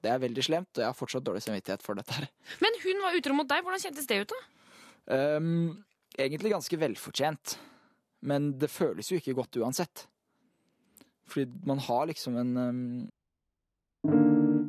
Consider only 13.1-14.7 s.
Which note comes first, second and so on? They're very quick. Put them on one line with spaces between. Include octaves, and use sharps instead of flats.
D#3 D3 A#3